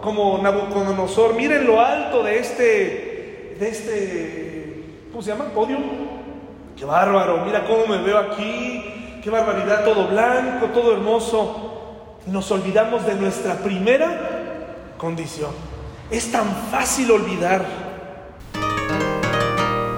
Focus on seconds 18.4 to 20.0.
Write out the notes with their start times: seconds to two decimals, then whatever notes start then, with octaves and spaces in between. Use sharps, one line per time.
18.54 G#2 D5
18.62 D#5
18.70 D5
18.77 C#5
18.89 D#3 G3
19.00 C5
19.23 A#2 C#5
19.33 D#5
19.40 D5
19.57 G3 A#3 D#5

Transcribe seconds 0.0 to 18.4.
Como Nabucodonosor, miren lo alto de este, de este, ¿cómo se llama? Podio. Qué bárbaro, mira cómo me veo aquí, qué barbaridad, todo blanco, todo hermoso. Nos olvidamos de nuestra primera condición. Es tan fácil olvidar